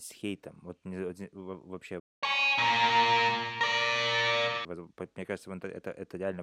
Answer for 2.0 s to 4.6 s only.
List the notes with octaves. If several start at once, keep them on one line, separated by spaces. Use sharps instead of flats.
C#5 G#5
A#2 A#3
A#4 D5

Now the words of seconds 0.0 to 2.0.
с хейтом? Вот вообще,